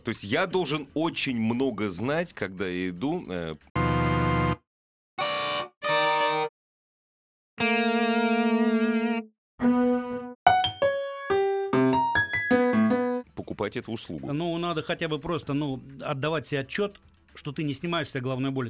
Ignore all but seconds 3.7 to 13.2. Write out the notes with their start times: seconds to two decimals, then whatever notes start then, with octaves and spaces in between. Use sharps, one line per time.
3.76 D#2 B2 F3 C6
5.19 F#4 D5
5.85 A#4 D5 D#5
7.60 A3 A#3
9.61 B3
10.47 F#5
10.64 G7
10.82 C#5
11.30 G4
11.73 C3
11.93 A#5
12.15 G#6
12.33 B6
12.51 B3
12.73 A2
12.90 B3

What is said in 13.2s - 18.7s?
покупать эту услугу. Ну, надо хотя бы просто, ну, отдавать себе отчет, что ты не снимаешь себе головной боли.